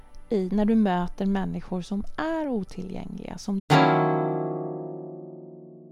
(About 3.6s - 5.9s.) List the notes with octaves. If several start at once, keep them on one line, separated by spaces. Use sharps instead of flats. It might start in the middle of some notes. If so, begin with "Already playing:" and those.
D#3 F3 F#3 A#3 C#4 E4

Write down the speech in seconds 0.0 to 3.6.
i när du möter människor som är otillgängliga, som